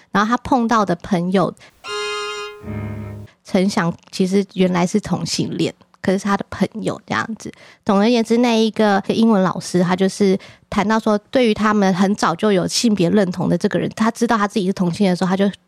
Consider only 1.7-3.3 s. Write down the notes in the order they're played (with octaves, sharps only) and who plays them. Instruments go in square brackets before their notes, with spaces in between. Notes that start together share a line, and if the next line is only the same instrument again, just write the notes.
[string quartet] G#4 C6 D#6 F6
D2 G#2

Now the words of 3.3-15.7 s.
陈翔，其实原来是同性恋。可是他的朋友这样子，总而言之，那一个英文老师他就是谈到说，对于他们很早就有性别认同的这个人，他知道他自己是同性的时候，他就